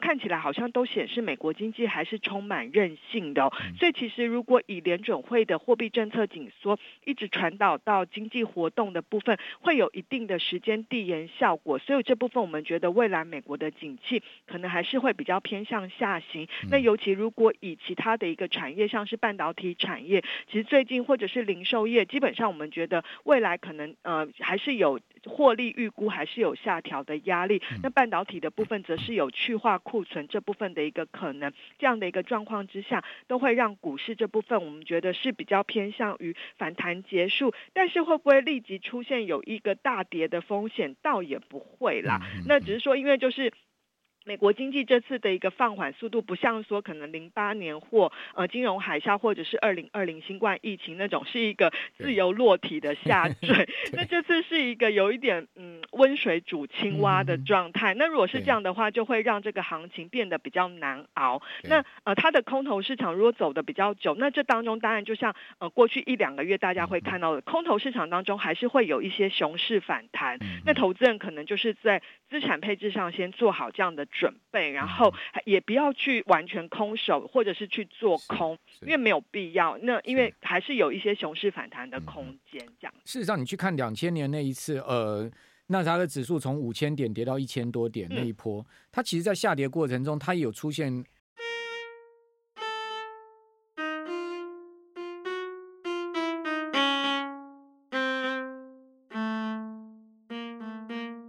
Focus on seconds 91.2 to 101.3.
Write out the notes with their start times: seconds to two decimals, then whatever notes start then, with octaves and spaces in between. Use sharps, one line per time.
91.39 A#4
92.58 A4
93.78 D#4
94.07 F4
94.96 F4
95.25 F#4
95.85 F4
96.14 E4
96.44 D#4
96.74 C#4
97.92 C4
99.12 A3
100.30 A#3
100.60 A3
100.89 A#3